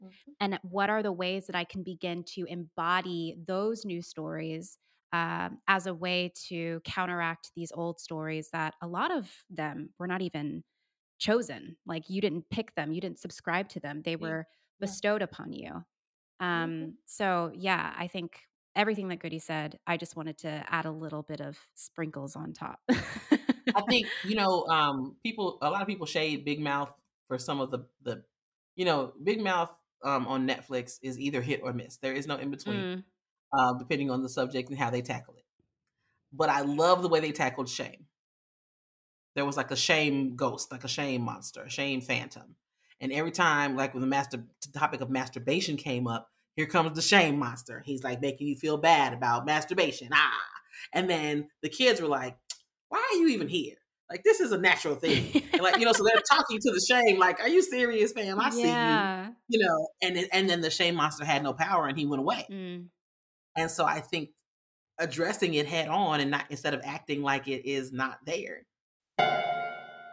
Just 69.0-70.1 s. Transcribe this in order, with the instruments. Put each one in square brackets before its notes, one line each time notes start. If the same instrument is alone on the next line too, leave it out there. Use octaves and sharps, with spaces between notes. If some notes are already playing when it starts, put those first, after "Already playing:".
[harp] F5 F#5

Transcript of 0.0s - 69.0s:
Mm-hmm. And what are the ways that I can begin to embody those new stories um, as a way to counteract these old stories that a lot of them were not even chosen. Like you didn't pick them, you didn't subscribe to them, they were bestowed upon you. Mm-hmm. Um, so, yeah, I think everything that Goody said, I just wanted to add a little bit of sprinkles on top. I think you know, um, people. A lot of people shade Big Mouth for some of the the, you know, Big Mouth um, on Netflix is either hit or miss. There is no in between, Mm, uh, depending on the subject and how they tackle it. But I love the way they tackled shame. There was like a shame ghost, like a shame monster, a shame phantom, and every time, like when the master topic of masturbation came up, here comes the shame monster. He's like making you feel bad about masturbation. Ah, and then the kids were like, "Why are you even here? Like this is a natural thing." And like you know, so they're talking to the shame, like, "Are you serious, fam? I see you." You know, and it- and then the shame monster had no power and he went away. Mm, And so I think addressing it head on and not instead of acting like it is not there